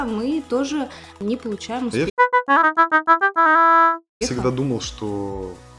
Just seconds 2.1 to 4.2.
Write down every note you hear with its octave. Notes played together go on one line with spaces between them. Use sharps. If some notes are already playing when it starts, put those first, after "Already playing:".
B4
B4
C#4
E4
D#4
E4
D#4
E4
G4
E4
D#4
E4